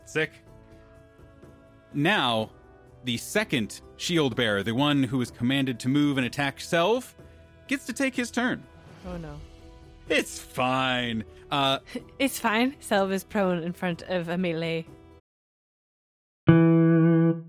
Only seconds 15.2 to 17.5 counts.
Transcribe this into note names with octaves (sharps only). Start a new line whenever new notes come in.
E3